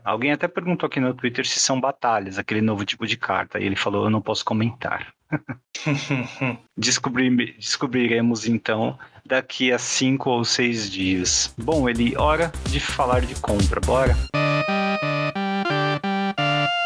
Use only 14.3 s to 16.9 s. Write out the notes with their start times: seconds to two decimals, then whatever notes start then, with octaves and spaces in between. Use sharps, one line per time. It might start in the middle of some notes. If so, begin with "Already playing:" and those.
14.34 D3 D#5
14.68 G3
15.02 D3
15.35 G3
15.65 F4
15.70 D3 G4
16.04 G3
16.38 D3 F5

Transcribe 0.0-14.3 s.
Alguém até perguntou aqui no Twitter se são batalhas, aquele novo tipo de carta, e ele falou, eu não posso comentar. Descobrir, descobriremos então daqui a cinco ou seis dias. Bom, ele hora de falar de compra, bora?